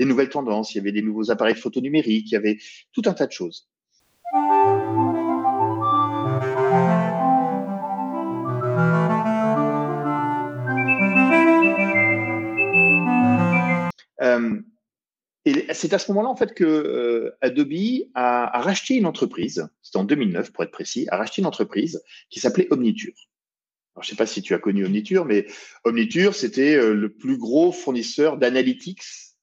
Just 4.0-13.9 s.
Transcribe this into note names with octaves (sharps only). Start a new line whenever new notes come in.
F5
D4 G5
G4 A5
A2
A2
C4 A5
F5
E4
E5
C4 F5
G4 G5
A2 A5
B5
A2
D6
D4
A2
C3
C3
C3 B5
F5
F3 G5
A3 F5
E3
C4 G5
E3
G3
G3
G3 A5
G5
C4 A5
E4 B5
B2
B2 D6
B2 E6
E3 F6
A3
A3
A3
D3 E6
D4 D6
D3 D6
F4
D4 E6
B2
B2
B2
C4 G6
D7
C4 E7
G3 D7
C4 E7
E4 D7
E4
G3 E7
G3 D7
D7
A2 C7
B3
A2
A2
G4 E7
F3 E7
D4
B3
A2
F3
B3 D7
F3 C7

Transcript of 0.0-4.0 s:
nouvelles tendances. Il y avait des nouveaux appareils photo numériques, il y avait tout un tas de choses.